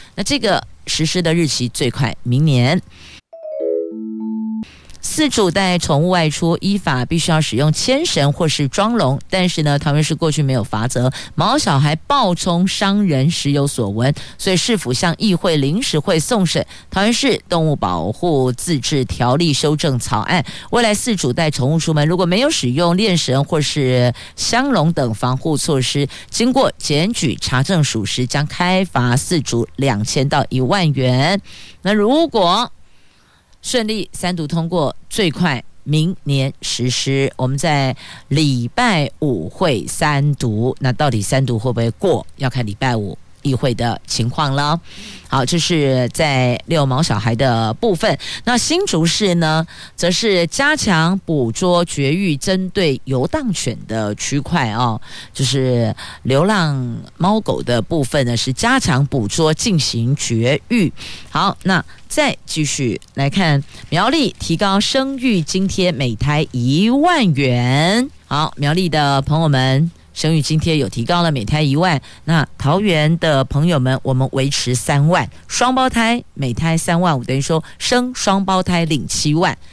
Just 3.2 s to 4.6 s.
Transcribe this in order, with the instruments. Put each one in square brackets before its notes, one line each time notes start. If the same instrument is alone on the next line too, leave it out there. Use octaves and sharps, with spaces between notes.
[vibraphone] E5
D#5
C#5
E4 G#4 B4
A3
A3